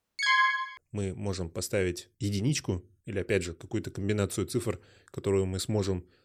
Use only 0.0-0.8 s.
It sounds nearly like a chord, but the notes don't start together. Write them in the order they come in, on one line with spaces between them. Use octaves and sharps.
C#7 G#6 C6